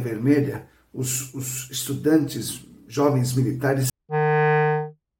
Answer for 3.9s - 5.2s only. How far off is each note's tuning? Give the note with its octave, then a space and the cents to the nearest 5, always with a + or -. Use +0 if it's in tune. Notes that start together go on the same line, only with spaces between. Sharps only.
D#3 -40